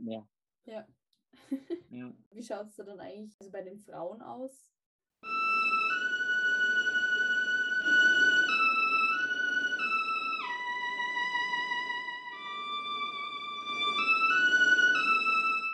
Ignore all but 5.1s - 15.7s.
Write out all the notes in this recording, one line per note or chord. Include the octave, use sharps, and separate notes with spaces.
E6
F#6
F#6
E6
F#6
E6
B5
D6
D6
E6
F#6
E6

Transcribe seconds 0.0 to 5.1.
mehr. Ja. ja. Wie schaut es da dann eigentlich also bei den Frauen aus?